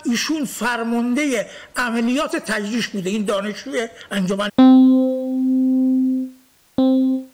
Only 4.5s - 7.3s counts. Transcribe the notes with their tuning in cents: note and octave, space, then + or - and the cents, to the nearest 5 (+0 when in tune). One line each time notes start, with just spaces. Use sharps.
C4 -15
C4 +0